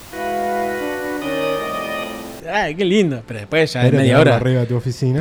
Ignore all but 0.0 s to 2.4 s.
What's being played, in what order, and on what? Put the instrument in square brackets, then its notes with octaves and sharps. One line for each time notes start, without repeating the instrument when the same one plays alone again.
[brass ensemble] G#3 E4 F5 [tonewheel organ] F#4 B4
[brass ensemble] D4
[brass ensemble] D#3 C#4 [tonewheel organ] D5 D#5 D#6
[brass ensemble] C2 F2 A2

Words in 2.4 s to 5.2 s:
¡Ay, qué lindo! Pero después ya Pero media te van hora. arriba de tu oficina.